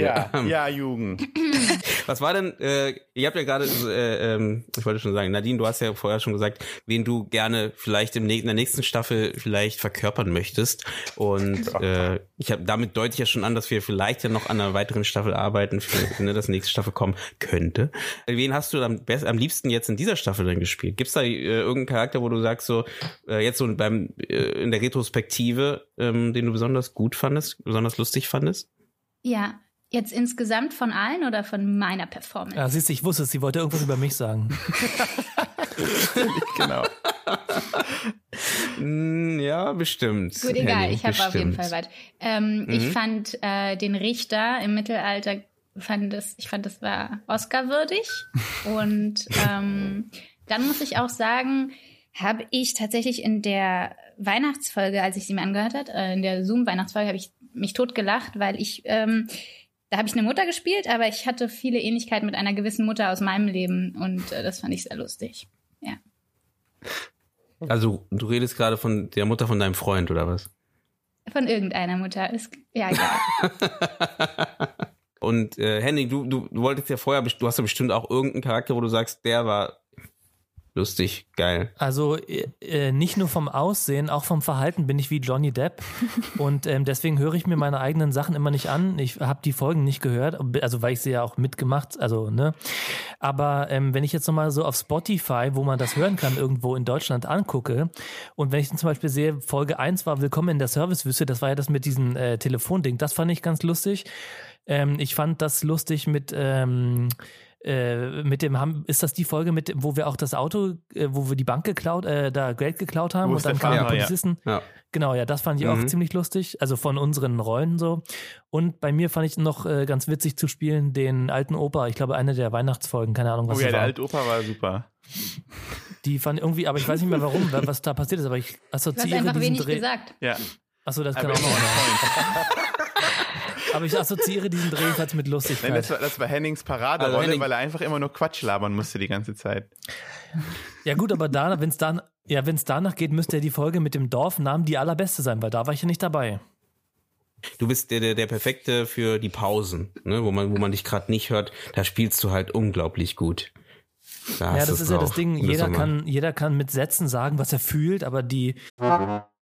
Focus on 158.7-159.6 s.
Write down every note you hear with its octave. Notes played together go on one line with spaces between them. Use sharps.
B2
F3
G2
G#2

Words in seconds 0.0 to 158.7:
Ja, Ähm, ja, Jugend. Was war denn, äh, ihr habt ja gerade, äh, ähm, ich wollte schon sagen, Nadine, du hast ja vorher schon gesagt, wen du gerne vielleicht im, in der nächsten Staffel vielleicht verkörpern möchtest. Und äh, ich habe damit deute ich ja schon an, dass wir vielleicht ja noch an einer weiteren Staffel arbeiten, für, ne, dass nächste Staffel kommen könnte. Wen hast du am, best, am liebsten jetzt in dieser Staffel denn gespielt? Gibt's da äh, irgendeinen Charakter, wo du sagst, so äh, jetzt so beim äh, in der Retrospektive, ähm, den du besonders gut fandest, besonders lustig fandest? Ja, jetzt insgesamt von allen oder von meiner Performance? Ja, siehst du, ich wusste es, sie wollte irgendwas über mich sagen. Genau. Mm, ja, bestimmt. Gut, egal, Henning, ich habe auf jeden. Fall was. Ähm, Mhm. Ich fand äh, den Richter im Mittelalter, fand das, ich fand, das war Oscar-würdig. Und ähm, dann muss ich auch sagen, habe ich tatsächlich in der Weihnachtsfolge, als ich sie mir angehört hat, äh, in der Zoom-Weihnachtsfolge, habe ich mich totgelacht, weil ich, ähm, da habe ich eine Mutter gespielt, aber ich hatte viele Ähnlichkeiten mit einer gewissen Mutter aus meinem Leben und äh, das fand ich sehr lustig. Ja. Also du redest gerade von der Mutter von deinem Freund oder was? Von irgendeiner Mutter. Ist, ja, egal. Und äh, Henning, du, du, du wolltest ja vorher, du hast ja bestimmt auch irgendeinen Charakter, wo du sagst, der war lustig, geil. Also äh, äh, nicht nur vom Aussehen, auch vom Verhalten bin ich wie Johnny Depp. Und ähm, deswegen höre ich mir meine eigenen Sachen immer nicht an. Ich habe die Folgen nicht gehört, also weil ich sie ja auch mitgemacht, also ne. Aber ähm, wenn ich jetzt nochmal so auf Spotify, wo man das hören kann, irgendwo in Deutschland angucke, und wenn ich dann zum Beispiel sehe, Folge 1 war Willkommen in der Servicewüste, das war ja das mit diesem äh, Telefonding, das fand ich ganz lustig. Ähm, ich fand das lustig mit ähm, äh, mit dem haben ist das die Folge mit dem, wo wir auch das Auto äh, wo wir die Bank geklaut äh, da Geld geklaut haben Wo und dann kamen die war, ja. Polizisten Ja. genau ja das fand ich auch Mhm. ziemlich lustig also von unseren Rollen so und bei mir fand ich noch äh, ganz witzig zu spielen den alten Opa ich glaube eine der Weihnachtsfolgen keine Ahnung was Oh ja, es der war alte Opa war super. die fand irgendwie aber ich weiß nicht mehr warum wa- was da passiert ist aber ich Du hast assoziiere einfach diesen wenig Dreh gesagt. Ja, achso das kann aber auch noch. aber ich assoziiere diesen Dreh jedenfalls mit Lustigkeit Nein, das war, das war Hennings Paraderolle, Also Henning- weil er einfach immer nur Quatsch labern musste die ganze Zeit. Ja gut, aber da, wenn es dann, ja, wenn es danach geht, müsste ja die Folge mit dem Dorfnamen die allerbeste sein, weil da war ich ja nicht dabei. Du bist der, der, der Perfekte für die Pausen, ne, wo man, wo man dich gerade nicht hört. Da spielst du halt unglaublich gut. Da Ja, das ist ja das drauf. Ding. Jeder kann, jeder kann mit Sätzen sagen, was er fühlt, aber die,